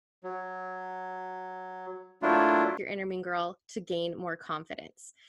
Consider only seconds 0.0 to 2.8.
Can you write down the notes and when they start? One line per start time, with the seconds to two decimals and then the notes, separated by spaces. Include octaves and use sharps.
0.24 F#3
2.22 F#3 A3 A#3 D4 E4 F4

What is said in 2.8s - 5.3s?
Your Inner Mean Girl to gain more confidence.